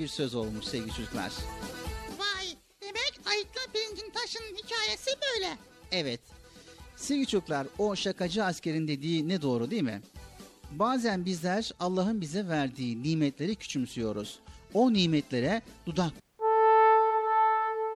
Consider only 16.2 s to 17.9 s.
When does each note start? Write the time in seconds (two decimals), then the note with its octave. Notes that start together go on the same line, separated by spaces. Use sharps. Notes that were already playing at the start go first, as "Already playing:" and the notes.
16.42 A4
17.11 A4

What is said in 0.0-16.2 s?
bir söz olmuş sevgili çocuklar. Vay. Demek ayıtla pirincin taşının hikayesi böyle. Evet. Sevgili çocuklar o şakacı askerin dediği ne doğru değil mi? Bazen bizler Allah'ın bize verdiği nimetleri küçümsüyoruz. O nimetlere dudak